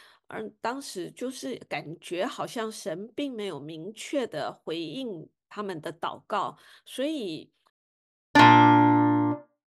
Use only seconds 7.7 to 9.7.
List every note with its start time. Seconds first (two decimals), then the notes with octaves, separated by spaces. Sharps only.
8.35 A#2 D4